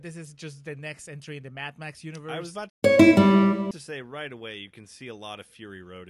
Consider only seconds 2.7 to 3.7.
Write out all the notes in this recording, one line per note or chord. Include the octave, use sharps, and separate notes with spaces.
C#5
E4
G3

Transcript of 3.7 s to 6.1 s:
to say right away, you can see a lot of Fury Road